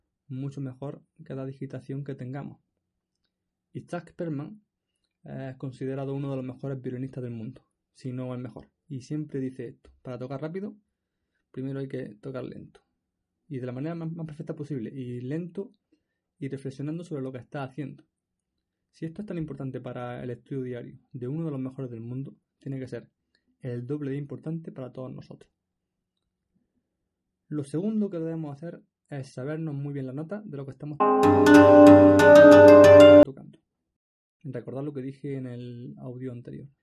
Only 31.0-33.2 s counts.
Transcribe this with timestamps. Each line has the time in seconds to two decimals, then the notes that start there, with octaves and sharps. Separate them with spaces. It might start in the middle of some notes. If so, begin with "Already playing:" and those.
Already playing: G#3 C4
31.23 G2
31.46 D4
31.54 G2 C4
31.87 G2
32.19 G#3 D4
32.35 D#4
32.51 G2 D4
32.68 C5
32.84 G2 D5
33.00 F5